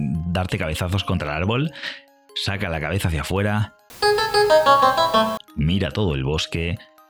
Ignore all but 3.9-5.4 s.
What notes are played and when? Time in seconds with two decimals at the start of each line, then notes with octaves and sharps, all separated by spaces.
4.03 G#4
4.18 A4
4.34 G#4
4.50 D#4
4.66 C#4
4.82 C4
4.98 E4
5.14 A3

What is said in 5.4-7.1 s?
mira todo el bosque